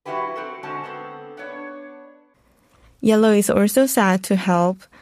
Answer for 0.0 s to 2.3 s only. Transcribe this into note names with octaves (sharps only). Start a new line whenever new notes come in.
F3 F#3 E4 F#4 G4 B4
C4 F#4 A4
D3 G#3 C#4 F#4 C5 A5
D3 B3 C4 A4
B3 D4 C#5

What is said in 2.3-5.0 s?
Yellow is also said to help